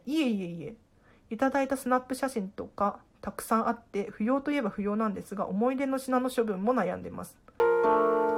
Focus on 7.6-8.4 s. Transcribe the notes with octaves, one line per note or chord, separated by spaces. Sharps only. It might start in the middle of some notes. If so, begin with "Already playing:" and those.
Already playing: F3 A#4
A3 D4